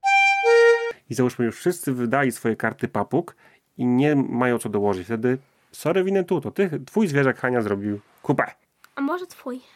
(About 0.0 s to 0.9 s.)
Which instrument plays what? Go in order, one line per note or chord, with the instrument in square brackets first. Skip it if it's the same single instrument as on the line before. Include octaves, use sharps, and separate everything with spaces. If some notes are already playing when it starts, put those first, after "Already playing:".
[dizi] G5
A#4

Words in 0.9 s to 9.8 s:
i załóżmy już wszyscy wydali swoje karty papug i nie mają co dołożyć. Wtedy, sorry winę tu, to ty, twój zwierzak Hania zrobił kupę. A może twój?